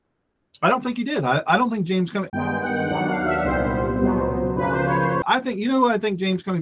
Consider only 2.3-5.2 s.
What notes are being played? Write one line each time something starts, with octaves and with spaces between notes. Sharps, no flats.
G2 D#3 G#3 B3 G5
G5
F#5
F#5
D#2 D#3 F#3 B3 D4 F#5
F5
E5
C2 A#2 G3 B3 C5
C#2 B2 F#3 B3
F#2 C#3 F3 A#3 B4
C5
C#5
C5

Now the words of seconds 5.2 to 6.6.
I think you know I think James Comey.